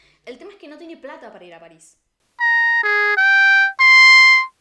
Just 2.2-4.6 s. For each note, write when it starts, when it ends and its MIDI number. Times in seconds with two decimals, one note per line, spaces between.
2.40 2.81 82
2.83 3.16 68
3.17 3.69 79
3.80 4.44 84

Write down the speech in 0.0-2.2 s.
El tema es que no tiene plata para ir a París,